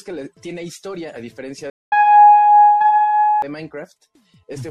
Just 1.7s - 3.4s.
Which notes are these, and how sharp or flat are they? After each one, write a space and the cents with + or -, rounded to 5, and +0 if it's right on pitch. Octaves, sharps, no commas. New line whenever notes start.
G#5 +0
G#5 +25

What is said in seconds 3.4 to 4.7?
de Minecraft. Este